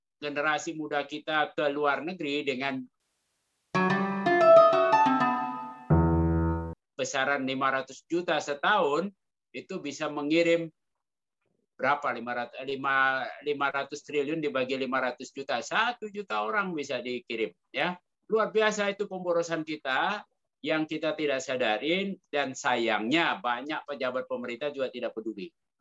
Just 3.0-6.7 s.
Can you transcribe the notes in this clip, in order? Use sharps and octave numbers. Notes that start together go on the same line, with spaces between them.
F#3
G3
F4
E5
D#5
F#4
A5
C4
B3
E2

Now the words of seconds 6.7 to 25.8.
besaran 500 juta setahun, itu bisa mengirim berapa? 500, 500 triliun dibagi 500 juta. Satu juta orang bisa dikirim ya. Luar biasa itu pemborosan kita yang kita tidak sadarin dan sayangnya banyak pejabat pemerintah juga tidak peduli.